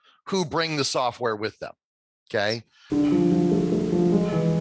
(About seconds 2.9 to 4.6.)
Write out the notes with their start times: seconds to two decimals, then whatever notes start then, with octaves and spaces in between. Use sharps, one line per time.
2.92 D3
3.12 F3
3.32 F3
3.51 A3
3.72 A3
3.92 F3
4.12 G#3
4.32 E3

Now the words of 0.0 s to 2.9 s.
who bring the software with them. Okay.